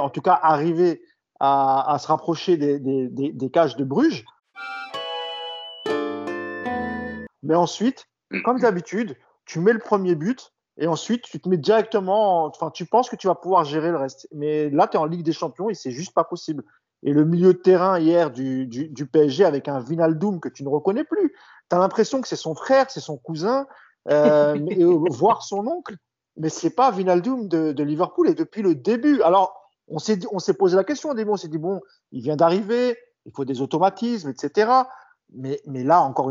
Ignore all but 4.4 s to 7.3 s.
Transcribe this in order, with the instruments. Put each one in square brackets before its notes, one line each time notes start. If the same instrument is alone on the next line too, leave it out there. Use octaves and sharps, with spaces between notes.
[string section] G5 D6 E6 [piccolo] F6
[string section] B4 E5 G#5 [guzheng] C#5 [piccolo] F#7
[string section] G#2 [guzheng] D4 A4 [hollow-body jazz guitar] F4 G#4
[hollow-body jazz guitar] F4 [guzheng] C5 [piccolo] A6
[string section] E2 A3 B4 [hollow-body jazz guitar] B3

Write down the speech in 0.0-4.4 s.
en tout cas arriver à, se rapprocher des, cages de Bruges.